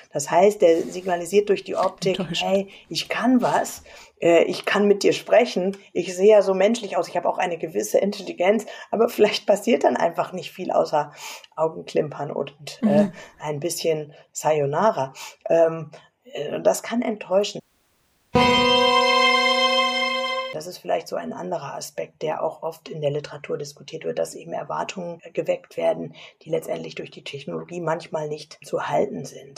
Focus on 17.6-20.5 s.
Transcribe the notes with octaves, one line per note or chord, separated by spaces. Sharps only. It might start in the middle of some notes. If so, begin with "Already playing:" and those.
B3 C5 C6